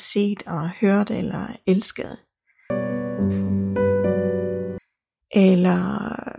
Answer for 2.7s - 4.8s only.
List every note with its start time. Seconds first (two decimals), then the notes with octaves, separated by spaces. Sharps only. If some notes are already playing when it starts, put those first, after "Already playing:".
Already playing: B2 G3 B3 B4 C#5 D5
2.89 B3
3.18 G2
3.47 G2
3.76 G2 B4
4.04 F#3 D5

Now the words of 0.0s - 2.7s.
set og hørt eller elsket,